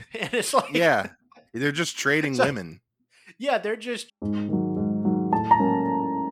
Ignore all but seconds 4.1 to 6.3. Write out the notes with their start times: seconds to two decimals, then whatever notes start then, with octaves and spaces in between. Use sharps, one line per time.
4.22 G#2
4.49 D#3 F#3
4.76 G#2
5.05 D#3 F#3
5.32 A2 A5
5.51 A#5
5.59 F#3 A#3 C#4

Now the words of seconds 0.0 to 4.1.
and it's like yeah, they're just trading so, women. Yeah, they're just